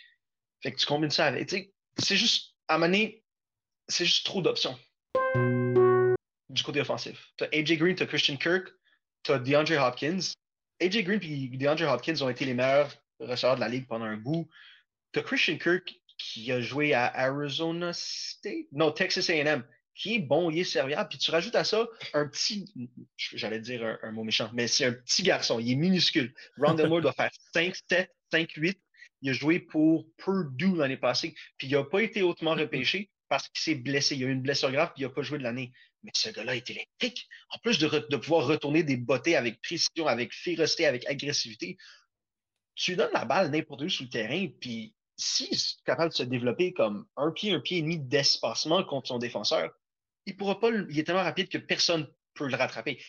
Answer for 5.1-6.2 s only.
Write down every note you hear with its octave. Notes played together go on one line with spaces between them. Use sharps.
C5
B2
F#4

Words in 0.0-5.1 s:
Fait que tu combines ça avec. C'est juste, à un c'est juste trop d'options